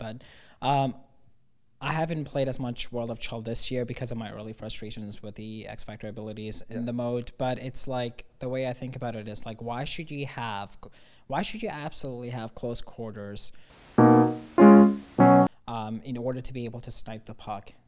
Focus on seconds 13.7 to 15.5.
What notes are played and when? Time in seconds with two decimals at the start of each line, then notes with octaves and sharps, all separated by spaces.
13.98 B2 A#3 D#4
14.58 G#3 C#4 F4
15.18 B2 F#3 C#4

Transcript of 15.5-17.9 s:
um, in order to be able to snipe the puck?